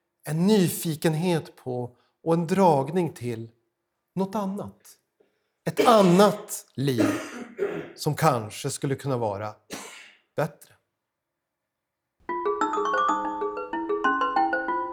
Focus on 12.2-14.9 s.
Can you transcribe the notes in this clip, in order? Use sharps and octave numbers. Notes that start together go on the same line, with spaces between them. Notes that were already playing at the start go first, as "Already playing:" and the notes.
F4
G#4
D#4 E6
G#4 D#6
C#6
C5 D6
D#4 D#6
D#4
G#4
B4
E4
G#4
C#4 C6
B4 C6
E4 G5
C5
F4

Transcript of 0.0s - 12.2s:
en nyfikenhet på och en dragning till något annat. Ett annat liv som kanske skulle kunna vara bättre.